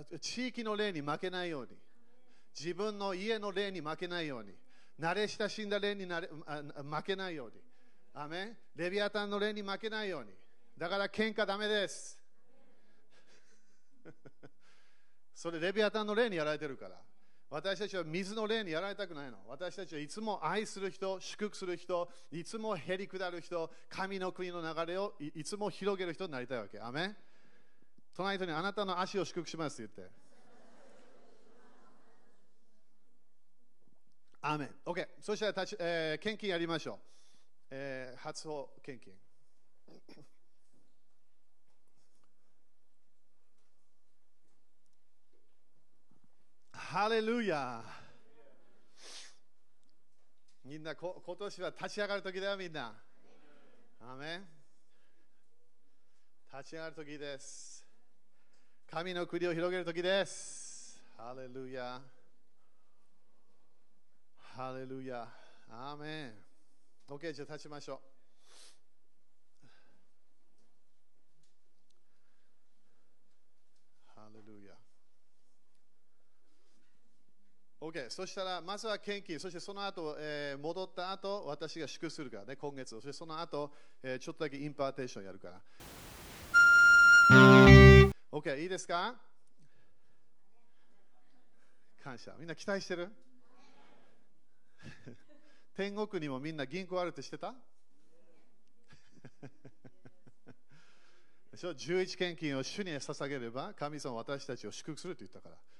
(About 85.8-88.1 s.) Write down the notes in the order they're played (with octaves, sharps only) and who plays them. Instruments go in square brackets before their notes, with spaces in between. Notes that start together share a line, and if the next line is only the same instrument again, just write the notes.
[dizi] F6
[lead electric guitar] C3 [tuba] G3
[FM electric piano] C#2 C3 C#7 [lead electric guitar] G4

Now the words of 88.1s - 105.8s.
OK、いいですか？感謝。みんな期待してる？天国にもみんな銀行あるって知ってた？でしょ？11献金を主に捧げれば神様は私たちを祝福すると言ったから。